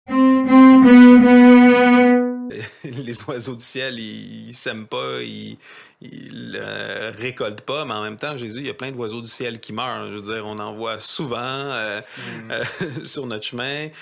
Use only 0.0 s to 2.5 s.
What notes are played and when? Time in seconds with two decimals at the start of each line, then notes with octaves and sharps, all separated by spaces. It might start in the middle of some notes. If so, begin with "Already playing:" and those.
0.09 C4
0.47 C4
0.85 B3
1.21 B3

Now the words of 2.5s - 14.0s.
les oiseaux du ciel, ils, ils sèment pas, ils, ils euh, récoltent pas, mais en même temps, Jésus, il y a plein d'oiseaux du ciel qui meurent. Je veux dire, on en voit souvent euh, Mm. euh, sur notre chemin.